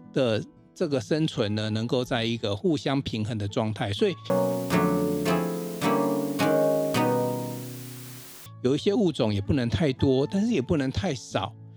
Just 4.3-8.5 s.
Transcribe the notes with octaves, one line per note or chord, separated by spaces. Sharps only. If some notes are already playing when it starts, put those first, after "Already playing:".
Already playing: B2 F#3 A#3 C#4
F2 D3 F#3 A3
F3 A3 C4 E4 G#4
D3 G3 A#3 C#4 E4
D#3 G#3 C#4 F#4
B2 G3 B3 D#4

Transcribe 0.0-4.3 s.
的。这个生存呢，能够在一个互相平衡的状态，所以